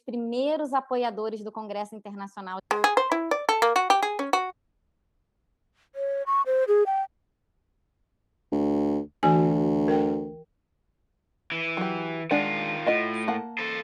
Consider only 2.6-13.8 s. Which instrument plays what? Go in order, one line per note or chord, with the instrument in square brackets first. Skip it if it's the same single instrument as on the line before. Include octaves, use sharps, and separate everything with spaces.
[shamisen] G#3
G#4
C5
E4
D5
A4
A#3
F#4
G4
G#4
C#4
F#4
[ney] C#5
C#6
C5
G#4
G5
[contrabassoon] D2
[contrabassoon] D2 [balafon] E3 F#4 G#5
[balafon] A#4 G5
[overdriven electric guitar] E3
[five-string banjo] F#3 G4
[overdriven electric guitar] D#3 F4 [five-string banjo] G#3 D4 F#5
[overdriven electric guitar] A2 [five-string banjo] F4 D#5 F#5
[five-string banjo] A#3 F#5 A5
[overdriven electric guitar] A4 C5